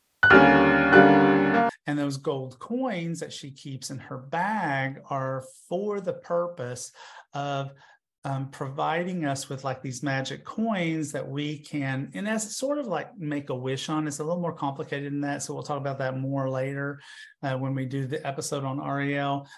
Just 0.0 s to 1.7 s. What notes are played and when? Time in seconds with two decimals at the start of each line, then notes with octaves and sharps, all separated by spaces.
0.23 F#6
0.30 D#2 D3 G3 A#3 C#4 F6
0.92 D#2 D3 G3 A#3 C#4 F#6
1.54 A#3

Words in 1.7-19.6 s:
And those gold coins that she keeps in her bag are for the purpose of um, providing us with like these magic coins that we can, and as sort of like make a wish on. It's a little more complicated than that. So we'll talk about that more later uh, when we do the episode on Ariel.